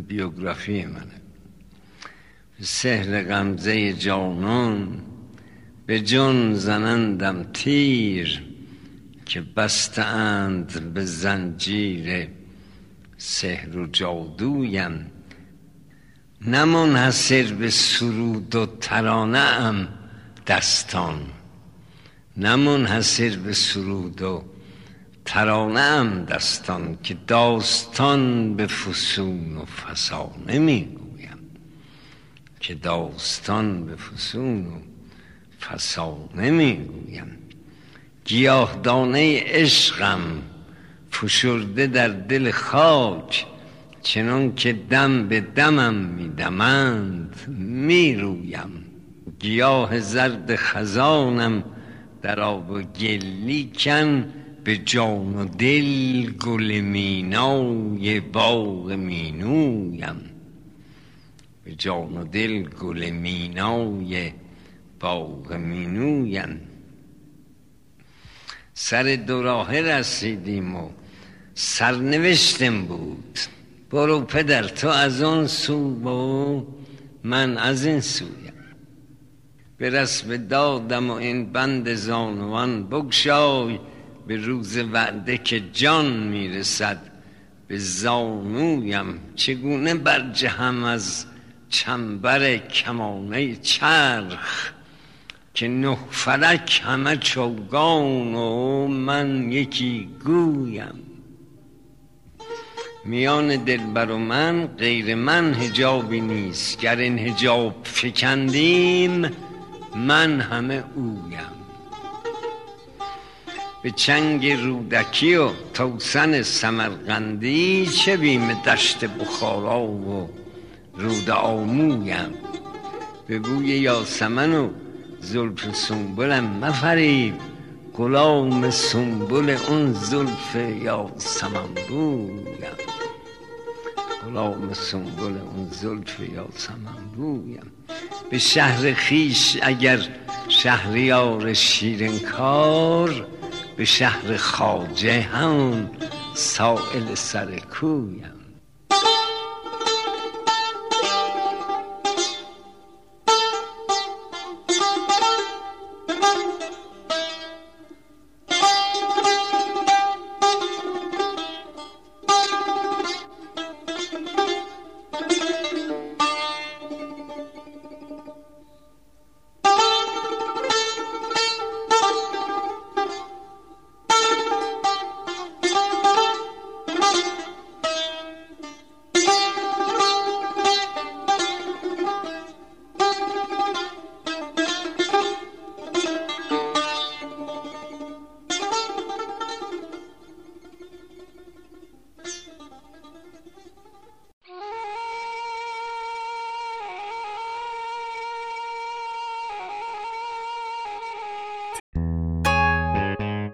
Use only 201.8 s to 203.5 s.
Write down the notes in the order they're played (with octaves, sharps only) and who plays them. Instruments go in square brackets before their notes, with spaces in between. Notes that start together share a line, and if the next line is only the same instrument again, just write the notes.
[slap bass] E2
[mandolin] G#4 C#5 G#5
[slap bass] G2
G#2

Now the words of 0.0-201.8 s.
بیوگرافی منه. سحر غمزه جانون به جون زنندم تیر که بستند به زنجیر سحر و جادویم. نه منحصر به سرود و ترانه ام دستان نه به سرود و ترانه ام دستان که داستان به فسون و فسانه می‌گویم که داستان به فسون و فسانه می‌گویم گیاهدانه عشقم فشرده در دل خاک چنان که دم به دمم میدمند می‌رویم. گیاه زرد خزانم در آب و گلی کن به جان و دل گل مینای باغ مینویم. به جان و دل گل مینای باغ مینویم سر رسیدیم و سرنوشتم بود برو پدر تو از آن سو و من از این سویم به رسم دادم و این بند زانوان بگشای به روز وعده که جان می‌رسد به زانویم چگونه برجهم از چنبر کمانه چرخ که نه فلک همه چوگان و من یکی گویم. میان دلبر و من غیر من هجابی نیست. گر این هجاب فکندیم من همه اویم. به چنگ رودکی و توسن سمرقندی چه بیم دشت بخارا و رود آمویم. به بوی یاسمن و زلف سنبلم مفریب غلام سنبل اون زلف یاسمن بویم. غلام سنبل اون زلف یاسمن بویم. به شهر خیش اگر شهریار شیرین کار به شهر خاجه همون سائل سر کویم.